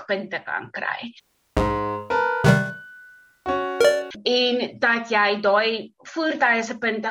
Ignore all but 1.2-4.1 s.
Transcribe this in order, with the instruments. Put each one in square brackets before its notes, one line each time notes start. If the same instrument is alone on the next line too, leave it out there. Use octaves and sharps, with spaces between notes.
[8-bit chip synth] A#1 [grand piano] G#2
[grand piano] A#4 B4 A5
[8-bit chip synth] C3 D#3 G3 [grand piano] F#6
[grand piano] C#4 F#4
[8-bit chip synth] A#4 D5